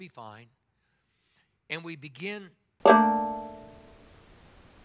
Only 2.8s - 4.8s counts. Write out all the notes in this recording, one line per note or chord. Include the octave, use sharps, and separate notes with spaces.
A3 A#3 D4